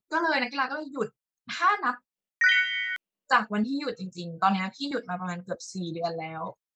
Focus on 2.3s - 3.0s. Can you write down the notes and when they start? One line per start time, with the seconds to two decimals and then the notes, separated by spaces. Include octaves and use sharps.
2.41 A#6
2.44 F#6
2.46 B6
2.49 G7
2.52 C#7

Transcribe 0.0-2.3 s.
ก็เลยนักกีฬาก็เลยหยุดถ้านับ